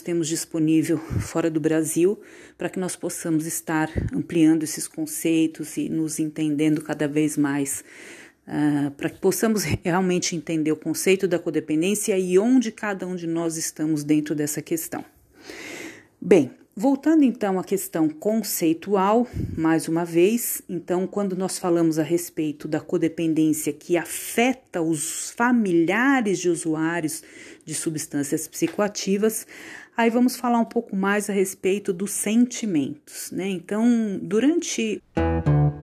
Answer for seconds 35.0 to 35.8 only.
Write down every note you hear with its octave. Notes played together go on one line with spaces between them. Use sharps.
E2 E3
D2 D3